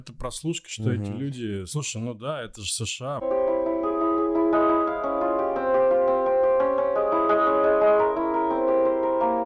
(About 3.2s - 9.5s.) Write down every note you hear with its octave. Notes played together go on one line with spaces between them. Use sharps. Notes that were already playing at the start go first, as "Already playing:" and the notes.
Already playing: C4 E4 C#5
G4
E4
E4
G#4
E4
G#4
E4
G#3
E4
F5
C#4
F4
G4
C4
G4
F4
C4
C4
G4
C#4
C#4
G#3
E4
G#3
C#4
G#3
G#3
A#4
E4
A#4
C4
G4
C5
A#4
A#3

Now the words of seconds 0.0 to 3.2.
это прослушка, что угу. эти люди... Слушай, ну да, это же США,